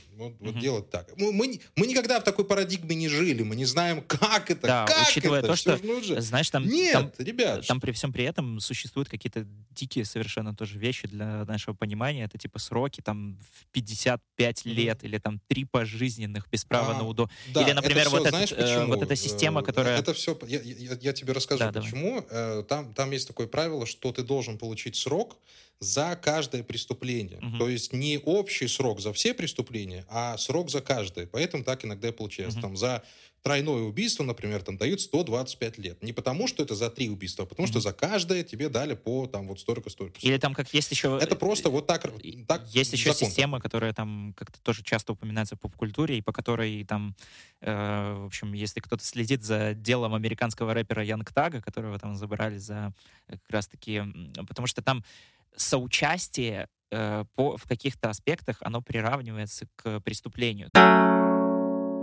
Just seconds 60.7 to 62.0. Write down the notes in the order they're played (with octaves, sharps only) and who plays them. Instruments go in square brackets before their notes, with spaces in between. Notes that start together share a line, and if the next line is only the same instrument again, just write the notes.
[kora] F#3 A3 C#4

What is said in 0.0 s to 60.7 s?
вот, вот делать так. Мы, мы, мы никогда в такой парадигме не жили, мы не знаем, как это, да, как учитывая это. то, что, же... знаешь, там, Нет, там, ребят. Там при всем при этом существуют какие-то дикие совершенно тоже вещи для нашего понимания. Это типа сроки там в 55 mm-hmm. лет или там три пожизненных без права а, на УДО. Да, или, например, все, вот, знаешь, этот, э, вот эта система, э, которая... Это все, я, я, я тебе расскажу, да, почему. Давай. Э, там, там есть такое правило, что ты должен получить срок, за каждое преступление. Угу. То есть не общий срок за все преступления, а срок за каждое. Поэтому так иногда и получается. Угу. Там за тройное убийство, например, там дают 125 лет. Не потому, что это за три убийства, а потому, mm-hmm. что за каждое тебе дали по там вот столько-столько. Или там как есть еще... Это просто вот так, так Есть еще закон. система, которая там как-то тоже часто упоминается в поп-культуре, и по которой там, э, в общем, если кто-то следит за делом американского рэпера Янг Тага, которого там забрали за как раз-таки... Потому что там соучастие Э, по, в каких-то аспектах оно приравнивается к преступлению.